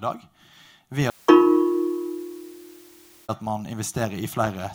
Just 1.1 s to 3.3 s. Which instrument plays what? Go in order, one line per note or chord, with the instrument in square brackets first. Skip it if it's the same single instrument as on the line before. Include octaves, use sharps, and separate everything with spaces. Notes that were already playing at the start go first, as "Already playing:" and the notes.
[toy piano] D#4 F4 A#4 B5 C#6